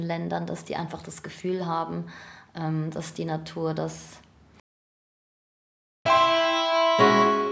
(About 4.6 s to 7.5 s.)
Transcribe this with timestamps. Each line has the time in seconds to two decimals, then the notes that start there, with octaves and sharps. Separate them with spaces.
6.06 E4 E5 G5 C6
6.99 G#3 C#4 F#4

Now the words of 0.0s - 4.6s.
Ländern, dass die einfach das Gefühl haben, ähm, dass die Natur das